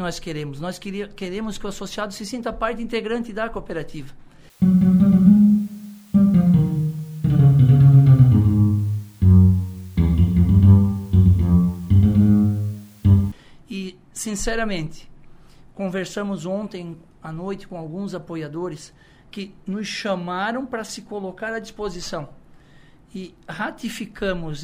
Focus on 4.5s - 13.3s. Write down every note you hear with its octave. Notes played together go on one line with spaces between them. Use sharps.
F#3
F#3
G3
F#3
G#3
G3
F3
D#3
D#3
D3
C#3
B2
C#3
C#3
C#3
C3
B2
G#2
G#2
F#2
E2
F2
F2
G2
G2
F#2
F2
F2
G2
G#2
G#2
G2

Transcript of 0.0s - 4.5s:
nós queremos. Nós queremos que o associado se sinta parte integrante da cooperativa.